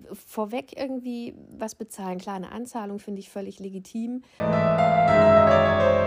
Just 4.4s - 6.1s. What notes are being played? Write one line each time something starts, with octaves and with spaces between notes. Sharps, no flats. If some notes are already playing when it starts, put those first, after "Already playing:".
Already playing: G#2 E3 A3 D5 D#5
E5
F5
F#2 D#3 G#3 E5
E5
D#5
C#5
D5
C#5
C5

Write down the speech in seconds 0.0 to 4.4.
vorweg irgendwie was bezahlen. Klar, eine Anzahlung finde ich völlig legitim,